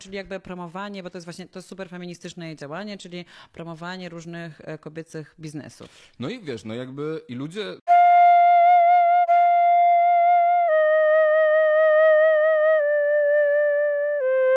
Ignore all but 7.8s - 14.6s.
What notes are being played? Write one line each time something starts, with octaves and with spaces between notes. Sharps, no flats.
F5
F5
D#5
D5
C5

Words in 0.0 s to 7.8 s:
czyli jakby promowanie, bo to jest właśnie to super feministyczne działanie, czyli promowanie różnych e, kobiecych biznesów. No i wiesz, no jakby i ludzie